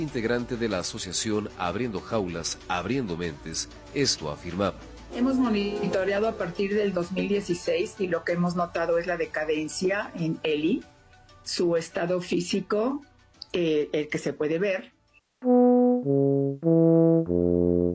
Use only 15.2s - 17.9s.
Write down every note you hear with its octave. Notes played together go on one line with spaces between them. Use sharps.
B3
C#3
E3
F2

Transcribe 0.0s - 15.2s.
integrante de la asociación Abriendo Jaulas, Abriendo Mentes, esto afirmaba. Hemos monitoreado a partir del 2016 y lo que hemos notado es la decadencia en Eli, su estado físico, eh, el que se puede ver,